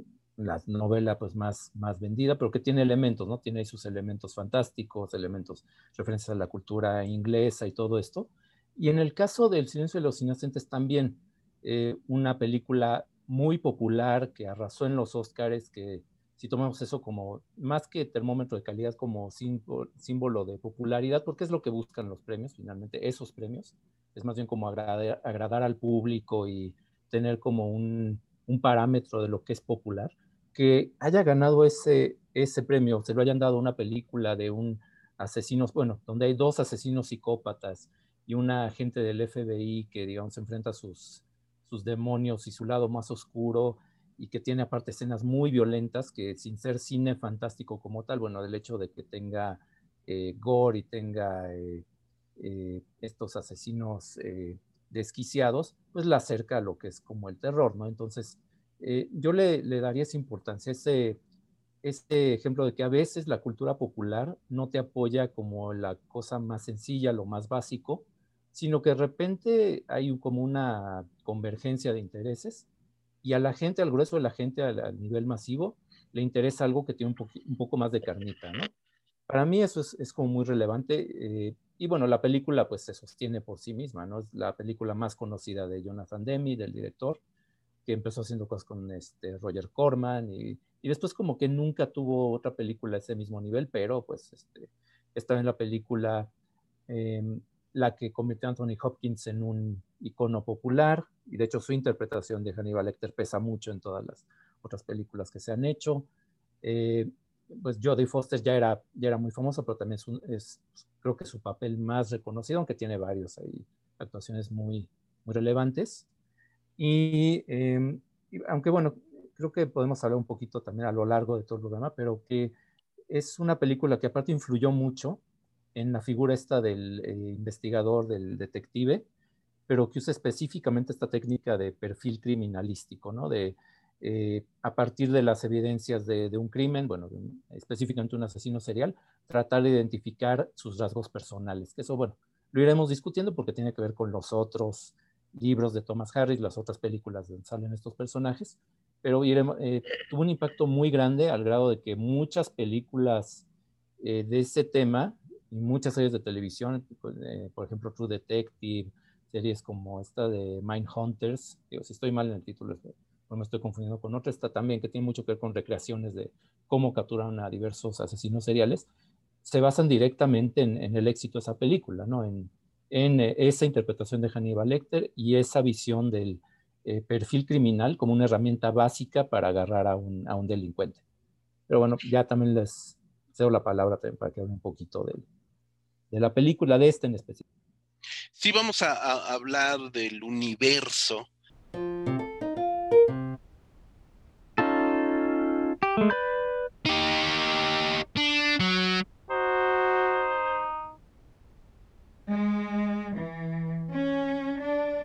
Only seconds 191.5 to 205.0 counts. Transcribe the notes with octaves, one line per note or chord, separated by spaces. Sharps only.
F3
C3
A4
D#4
F4
A#4
C3
C#4 D#4 F4 A4
G4
G#3 A3
B4 D5 B5 G6
D#4 G4
D4
F#3
D#4 F#4 C5
G#3
E3
C#4
D4